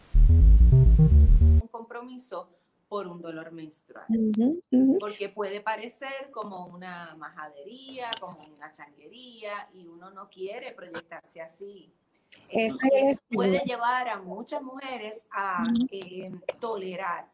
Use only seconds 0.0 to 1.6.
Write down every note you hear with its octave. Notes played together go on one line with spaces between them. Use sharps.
D#1
E2
G#1
A#1
C3
A1
D#3
D2
D#1
D#2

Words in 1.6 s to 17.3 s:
un compromiso por un dolor menstrual. Porque puede parecer como una majadería, como una changuería, y uno no quiere proyectarse así puede llevar a muchas mujeres a eh, tolerar